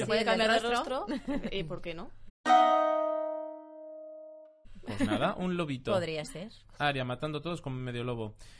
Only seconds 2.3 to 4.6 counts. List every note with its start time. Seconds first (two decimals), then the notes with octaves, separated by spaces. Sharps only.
2.46 D#4 D#5 E5 F#5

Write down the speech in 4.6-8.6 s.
Pues nada, un lobito. Podría ser. Arya matando a todos como medio lobo.